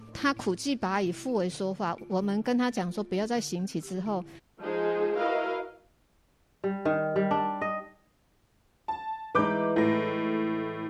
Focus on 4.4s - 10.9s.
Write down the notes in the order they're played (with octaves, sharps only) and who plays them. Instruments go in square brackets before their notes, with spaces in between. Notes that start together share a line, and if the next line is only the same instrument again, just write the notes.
[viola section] F3 G#3 D#4 G#4 C5
E4 F#4 A#4 B4 D#5 F5
[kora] G3
D#3
G3
D4
D#5
[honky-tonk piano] A5
[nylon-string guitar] E3 G#3 D#4 [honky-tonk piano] B4 D6 G6
[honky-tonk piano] A2 A#6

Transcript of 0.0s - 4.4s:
他苦既拔以复为说法。我们跟他讲说不要再行乞之后，